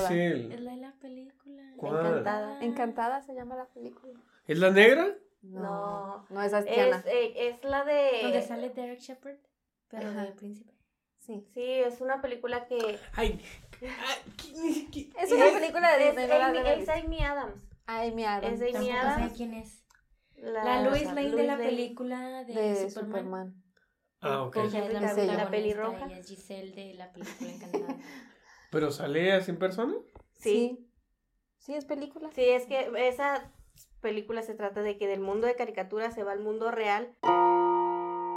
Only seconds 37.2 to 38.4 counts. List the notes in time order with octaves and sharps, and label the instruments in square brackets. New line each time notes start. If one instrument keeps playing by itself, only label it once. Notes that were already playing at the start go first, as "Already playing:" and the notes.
[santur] F3 A#4 B5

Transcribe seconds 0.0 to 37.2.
Es Giselle? la de la película. ¿Cuál? Encantada. Encantada se llama la película. ¿Es la negra? No, No. no esa es Tiana. Es, eh, es la de... Donde sale Derek Shepard, pero Ajá. de príncipe. Sí. Sí, es una película que... Ay, ay, ¿quién- quién- Es una película de es Disney, la Amy, es haber Amy Adams. Es Amy Adams. sé quién es. La, La Lois Lane de la Lane. película de, de Superman. Superman. Ah, ok. Ella es la la protagonista, pelirroja. ella es Giselle de la película Encantada. ¿Pero sale así en persona? Sí. Sí, es película. Sí, es que esa película se trata de que del mundo de caricaturas se va al mundo real.